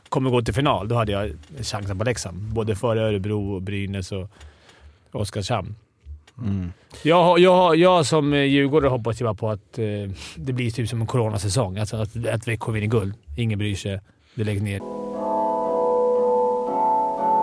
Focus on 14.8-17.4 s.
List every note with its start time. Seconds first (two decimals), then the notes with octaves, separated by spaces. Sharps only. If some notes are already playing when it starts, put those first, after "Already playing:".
Already playing: G#2 B2 E3 G#3 B3 E4 C#5
15.13 G#2 E3 G#3 D4 C#5
15.38 B4
15.63 C#3 F#3 A3 B4
16.15 B2 G#3 D4
16.66 C#3 F#3 C#4 E4 A4
17.17 C#3 F#3 A3 D4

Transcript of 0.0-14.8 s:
kommer gå till final, då hade jag chansen på Leksand. Både före Örebro, och Brynäs och Oskarshamn. Mm. Jag, jag, jag som eh, djurgårdare hoppas ju bara på att eh, det blir typ som en coronasäsong. Alltså att, att Växjö vinner guld. Ingen bryr sig. Det läggs ner.